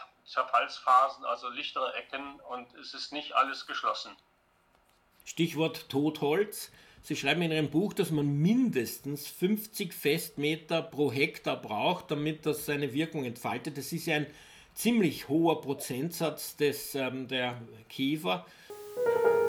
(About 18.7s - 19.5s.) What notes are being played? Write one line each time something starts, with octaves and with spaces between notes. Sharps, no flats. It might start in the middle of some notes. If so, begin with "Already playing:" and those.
Already playing: G#4
B4
A#4
A4
G#4 A#4